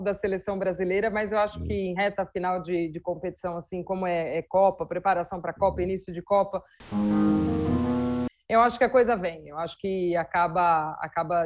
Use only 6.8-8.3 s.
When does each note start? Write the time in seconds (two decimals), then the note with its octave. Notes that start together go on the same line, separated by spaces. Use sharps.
6.92 G#2
7.11 D#3
7.28 F2
7.47 A#3
7.65 B2 F4
7.84 B2